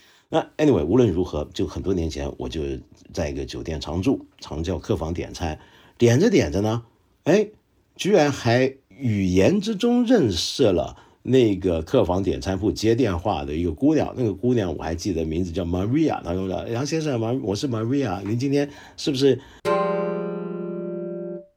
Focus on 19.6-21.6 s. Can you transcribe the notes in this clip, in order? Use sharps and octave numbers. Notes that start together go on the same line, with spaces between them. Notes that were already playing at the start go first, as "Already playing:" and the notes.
F3 G3 G#3